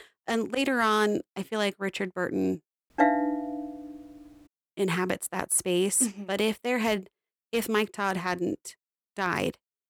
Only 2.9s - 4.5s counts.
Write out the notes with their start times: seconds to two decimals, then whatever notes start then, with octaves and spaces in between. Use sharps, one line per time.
2.98 D4 D#4 B4 E5 F5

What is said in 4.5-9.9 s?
inhabits that space. Mhm. But if there had, if Mike Todd hadn't died,